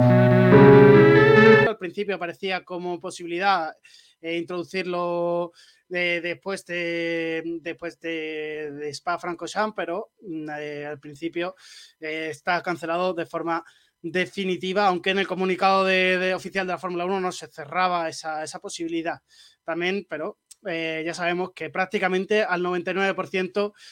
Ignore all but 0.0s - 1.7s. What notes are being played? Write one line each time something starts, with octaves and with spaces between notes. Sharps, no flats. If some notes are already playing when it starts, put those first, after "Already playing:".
Already playing: B2
F#3
F#3
C#3 G3
G3
E4
A4
A3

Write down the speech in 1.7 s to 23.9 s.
Al principio aparecía como posibilidad introducirlo después de después de, de Spa Francorchamps, pero mm, al principio está cancelado de forma definitiva, aunque en el comunicado de, oficial de la Fórmula 1 no se cerraba esa, posibilidad también, pero eh, ya sabemos que prácticamente al 99%